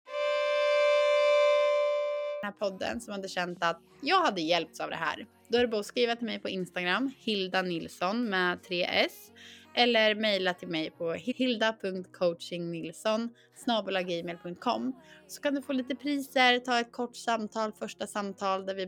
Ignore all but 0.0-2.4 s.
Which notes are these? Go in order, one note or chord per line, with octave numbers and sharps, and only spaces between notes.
C5 D5